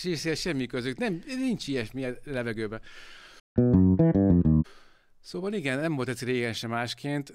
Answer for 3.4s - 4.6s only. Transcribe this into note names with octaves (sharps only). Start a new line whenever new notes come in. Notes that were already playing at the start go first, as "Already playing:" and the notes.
B2
F#2
E3
G2
F2
D#2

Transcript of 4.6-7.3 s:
Szóval igen, nem volt ez régen sem másként.